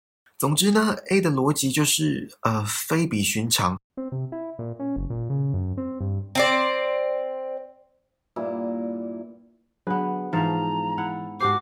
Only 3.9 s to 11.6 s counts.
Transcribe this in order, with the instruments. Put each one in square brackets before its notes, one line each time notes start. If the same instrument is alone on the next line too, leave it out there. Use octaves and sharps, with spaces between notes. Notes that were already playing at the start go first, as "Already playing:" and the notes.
[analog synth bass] C4
C3
E4
A#2
C#4
F#1
A#2
C#3
F#2
C4
G2
[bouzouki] C4 C5 D5
[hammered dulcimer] G2 A#2 E4
[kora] D3 B3 [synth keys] F#3 G#4 B4
[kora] G#2 F3 [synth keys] E3 F5 A5 [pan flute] A#5
[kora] E4 F#5
[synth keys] G#2 G4 C7 [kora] F#4 A4 C5 [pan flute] D6